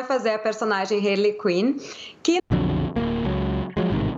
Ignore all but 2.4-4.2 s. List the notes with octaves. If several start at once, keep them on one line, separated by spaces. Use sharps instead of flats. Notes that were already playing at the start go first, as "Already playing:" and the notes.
B1 F2 D3 F#3
D1 G1 A#3
C#2 F#3
F3 F#3 G#3
A1 G#2 C3 D#3